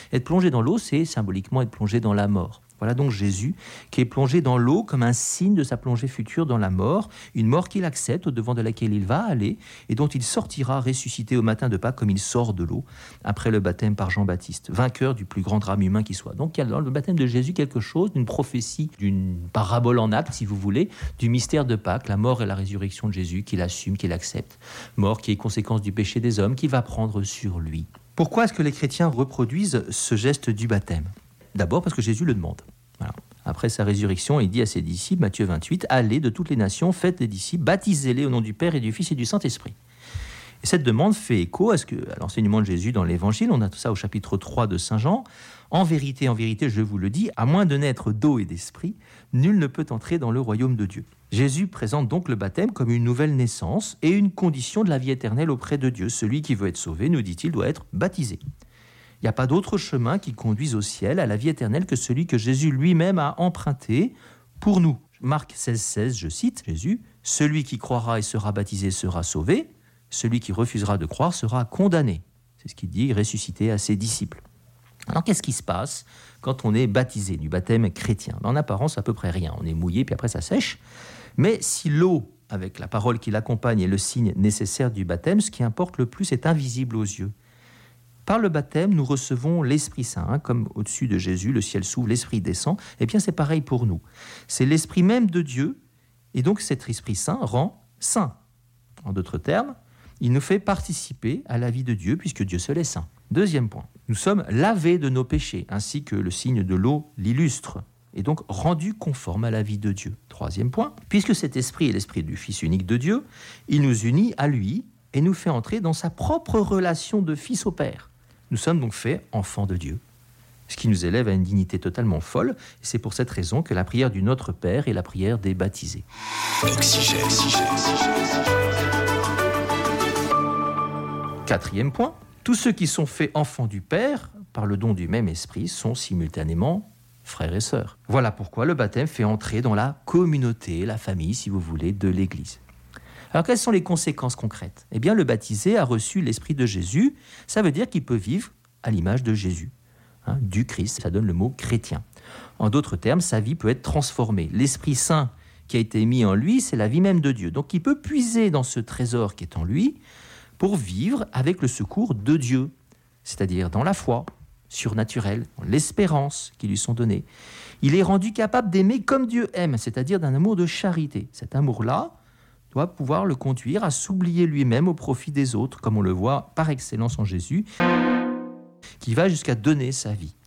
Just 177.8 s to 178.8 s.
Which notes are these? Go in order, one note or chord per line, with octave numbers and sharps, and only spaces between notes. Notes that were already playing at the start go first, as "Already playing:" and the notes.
Already playing: F3 B3 D#4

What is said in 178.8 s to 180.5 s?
qui va jusqu'à donner sa vie.